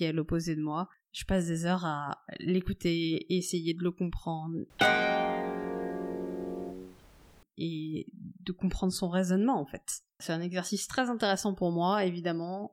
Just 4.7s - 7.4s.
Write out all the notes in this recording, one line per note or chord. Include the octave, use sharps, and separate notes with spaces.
F#2 F3 G#3 A#3 F#5 G5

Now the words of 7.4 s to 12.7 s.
et de comprendre son raisonnement en fait. C'est un exercice très intéressant pour moi, évidemment.